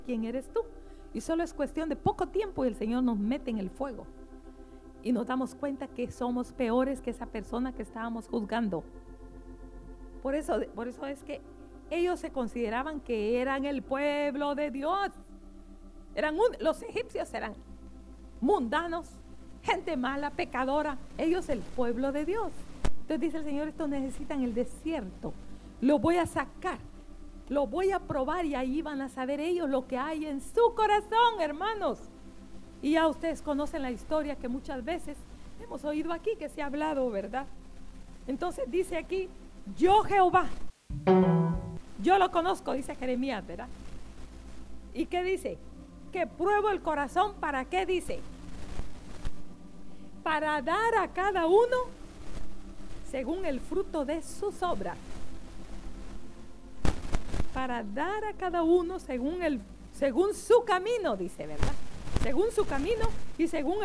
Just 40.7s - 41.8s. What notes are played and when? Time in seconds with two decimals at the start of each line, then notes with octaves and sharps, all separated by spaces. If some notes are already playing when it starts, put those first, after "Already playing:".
40.90 D3
41.07 F#3
41.22 E3
41.53 E3